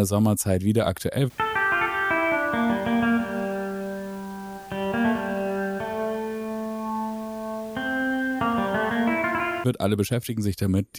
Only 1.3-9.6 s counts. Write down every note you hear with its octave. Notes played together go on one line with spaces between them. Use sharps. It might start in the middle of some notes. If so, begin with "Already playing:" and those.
A4
G4
F4
A4
G4
E4
D4
A#3
G3
A#3
A#3
G3
G3
A#3
A3
G3
A3
C4
A#3
G3
A3
A#3
E4
F4
E4
F4